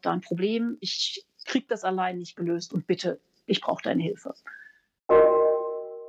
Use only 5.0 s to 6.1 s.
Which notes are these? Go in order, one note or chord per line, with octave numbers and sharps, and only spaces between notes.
F#4 A#4 D#5 G5